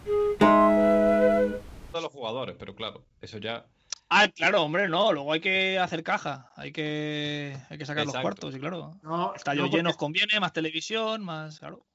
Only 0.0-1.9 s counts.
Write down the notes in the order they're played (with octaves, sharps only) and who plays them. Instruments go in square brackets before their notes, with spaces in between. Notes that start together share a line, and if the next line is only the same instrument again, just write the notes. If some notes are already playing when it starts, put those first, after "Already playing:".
[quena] G#4
[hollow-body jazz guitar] G#3 D#4 [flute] E5 [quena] C6
[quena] B4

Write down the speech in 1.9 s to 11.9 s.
de los jugadores, pero claro, eso ya. Ah, claro, hombre, no, luego hay que hacer caja, hay que, hay que sacar los cuartos, y claro. No, Estadios no, llenos conviene, más televisión, más, claro.